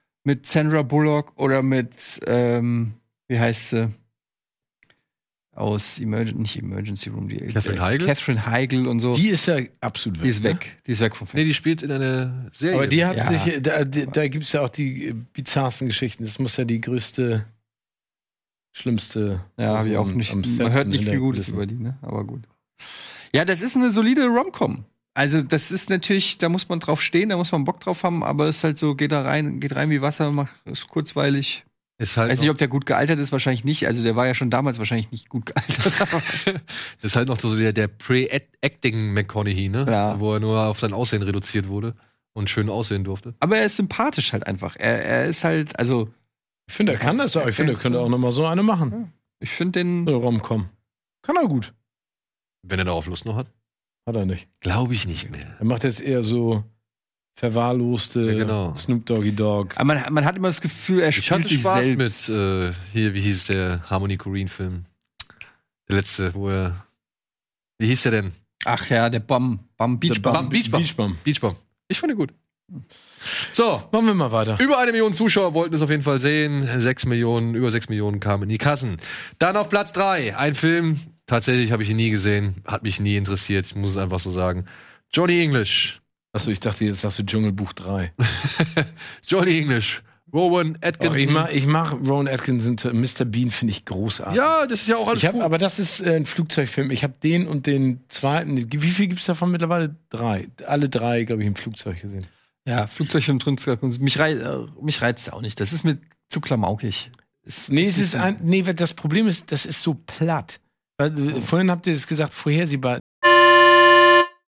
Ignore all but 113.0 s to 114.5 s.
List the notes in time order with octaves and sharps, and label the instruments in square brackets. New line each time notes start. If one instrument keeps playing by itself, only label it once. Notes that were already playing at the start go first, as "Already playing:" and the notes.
[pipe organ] F4 D5